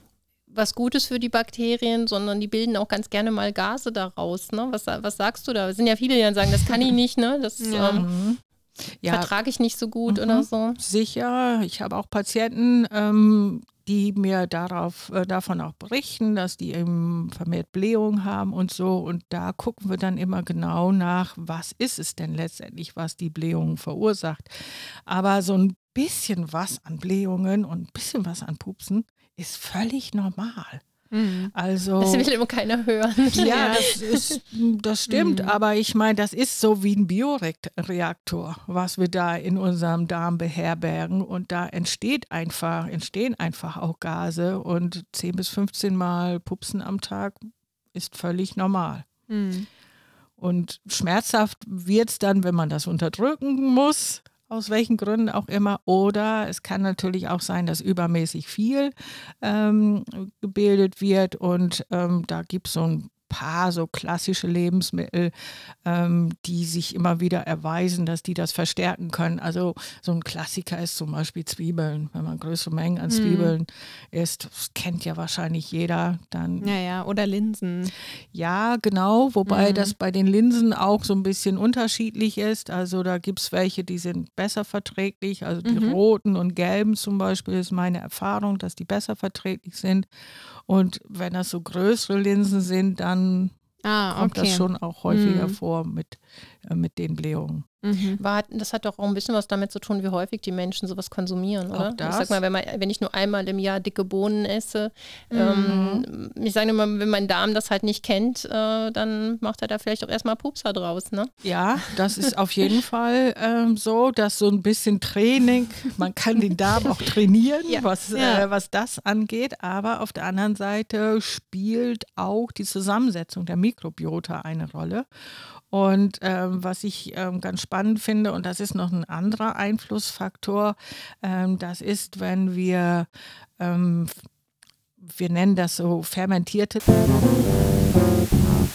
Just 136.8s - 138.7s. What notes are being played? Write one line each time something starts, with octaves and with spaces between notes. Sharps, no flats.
G#2 C3 F3 A3
F2 C3 G#3
D2 A#2 B3 C4
D#1 D2 G2
F2 A2 F3 F#3
F1 C#2 F#2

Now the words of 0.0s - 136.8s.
was Gutes für die Bakterien, sondern die bilden auch ganz gerne mal Gase daraus. Ne? Was, was sagst du da? Es sind ja viele, die dann sagen, das kann ich nicht, ne? Das ja. ähm, ja. vertrage ich nicht so gut mhm. oder so. Sicher. Ich habe auch Patienten, ähm, die mir darauf, äh, davon auch berichten, dass die eben vermehrt Blähungen haben und so. Und da gucken wir dann immer genau nach, was ist es denn letztendlich, was die Blähungen verursacht. Aber so ein bisschen was an Blähungen und ein bisschen was an Pupsen ist völlig normal. Mhm. Also, das will immer keiner hören. Ja, das, ist, das stimmt, mhm. aber ich meine, das ist so wie ein Bioreaktor, was wir da in unserem Darm beherbergen und da entsteht einfach, entstehen einfach auch Gase und 10 bis 15 Mal Pupsen am Tag ist völlig normal. Mhm. Und schmerzhaft wird es dann, wenn man das unterdrücken muss, aus welchen Gründen auch immer. Oder es kann natürlich auch sein, dass übermäßig viel ähm, gebildet wird und ähm, da gibt es so ein paar so klassische Lebensmittel, ähm, die sich immer wieder erweisen, dass die das verstärken können. Also so ein Klassiker ist zum Beispiel Zwiebeln. Wenn man größere Mengen an mhm. Zwiebeln mm. isst, das kennt ja wahrscheinlich jeder, dann. Ja, ja, oder Linsen. Ja, genau, wobei mm. das bei den Linsen auch so ein bisschen unterschiedlich ist. Also da gibt es welche, die sind besser verträglich. Also die mhm. roten und gelben zum Beispiel ist meine Erfahrung, dass die besser verträglich sind. Und wenn das so größere Linsen sind, dann dann ah, okay. kommt das schon auch häufiger mhm. vor mit, äh, mit den Blähungen. Mhm. War, das hat doch auch ein bisschen was damit zu tun, wie häufig die Menschen sowas konsumieren, oder? Ich sag mal, wenn, man, wenn ich nur einmal im Jahr dicke Bohnen esse, mhm. ähm, ich sage immer, wenn mein Darm das halt nicht kennt, äh, dann macht er da vielleicht auch erstmal Pupser draus, ne? Ja, das ist auf jeden Fall ähm, so, dass so ein bisschen Training, man kann den Darm auch trainieren, ja. Was, ja. Äh, was das angeht, aber auf der anderen Seite spielt auch die Zusammensetzung der Mikrobiota eine Rolle. Und ähm, was ich ähm, ganz spannend finde, und das ist noch ein anderer Einflussfaktor, ähm, das ist, wenn wir ähm, wir nennen das so fermentierte